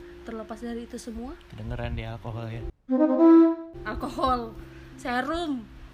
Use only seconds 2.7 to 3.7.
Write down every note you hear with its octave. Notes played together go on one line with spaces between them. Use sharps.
C4
D#4
C4
E4